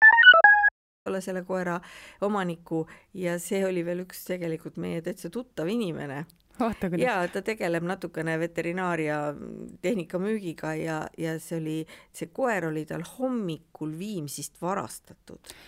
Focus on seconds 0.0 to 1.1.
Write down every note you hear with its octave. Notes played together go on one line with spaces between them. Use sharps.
A5
A#5
F#6
E5
G#5